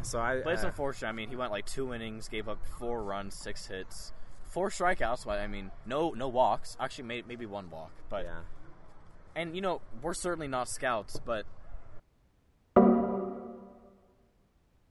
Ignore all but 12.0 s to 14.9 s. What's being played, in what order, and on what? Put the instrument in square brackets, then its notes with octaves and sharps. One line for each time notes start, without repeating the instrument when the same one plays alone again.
[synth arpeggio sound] G3 A#3 C4 F#4 G4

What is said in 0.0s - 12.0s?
So I. But it's uh, unfortunate. I mean, he went like two innings, gave up four runs, six hits, four strikeouts. But I mean, no no walks. Actually, may, maybe one walk. But yeah. And you know, we're certainly not scouts, but